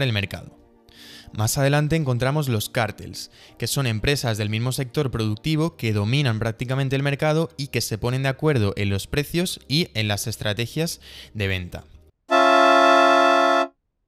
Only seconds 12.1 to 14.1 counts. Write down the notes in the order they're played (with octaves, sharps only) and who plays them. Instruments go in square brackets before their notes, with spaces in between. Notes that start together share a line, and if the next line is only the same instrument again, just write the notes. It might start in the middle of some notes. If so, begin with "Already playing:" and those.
[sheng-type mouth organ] C#4 F4 E5 A5